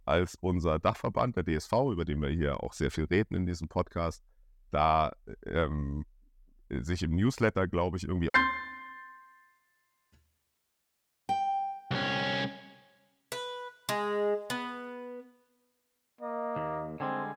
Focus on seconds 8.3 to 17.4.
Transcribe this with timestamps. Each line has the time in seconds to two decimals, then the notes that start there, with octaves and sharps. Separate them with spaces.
8.34 C6 G6 A6 C7
11.29 G5
11.91 C2 C#4
13.32 B4
13.89 G#3
14.50 B3
16.21 A#3 D#5
16.56 D#2
17.00 D3 G3 G#3 C4 G#5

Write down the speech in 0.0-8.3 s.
als unser Dachverband, der DSV, über den wir hier auch sehr viel reden in diesem Podcast, da ähm, sich im Newsletter, glaube ich, irgendwie